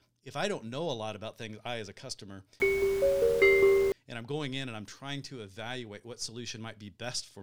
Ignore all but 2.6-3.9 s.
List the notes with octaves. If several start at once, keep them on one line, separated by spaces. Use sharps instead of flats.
G4 C#7
G4
C#5
A#4
G4 C7
G4